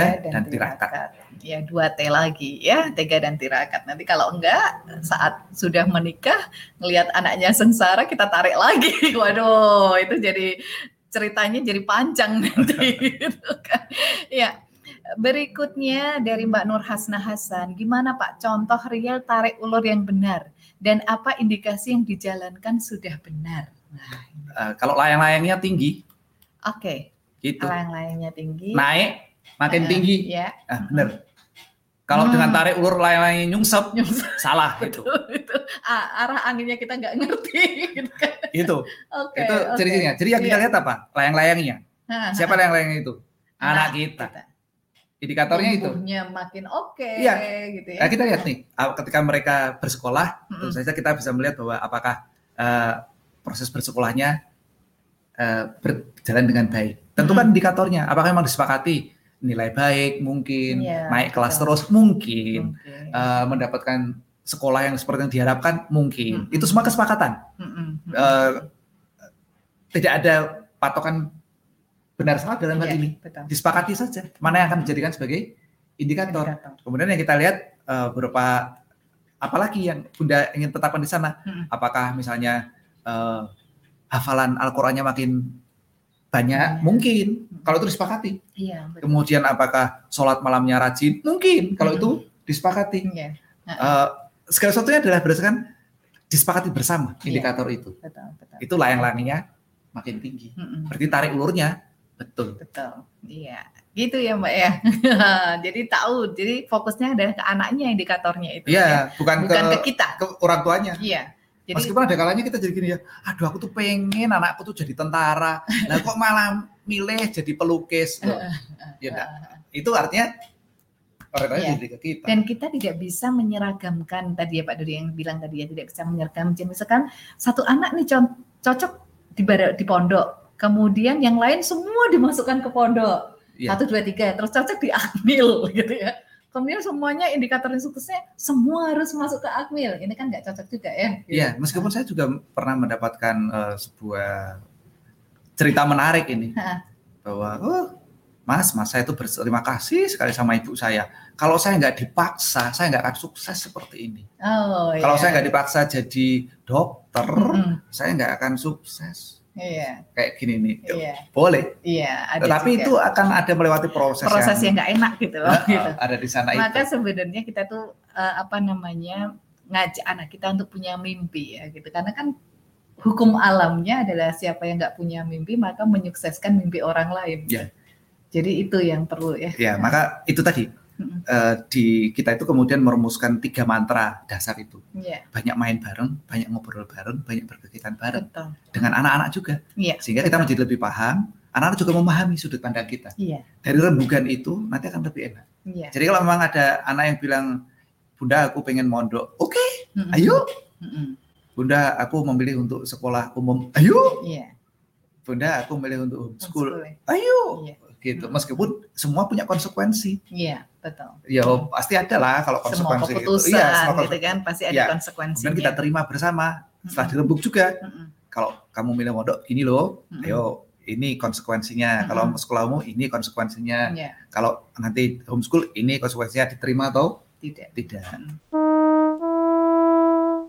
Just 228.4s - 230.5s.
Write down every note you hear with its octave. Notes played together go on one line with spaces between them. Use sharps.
D#4
E4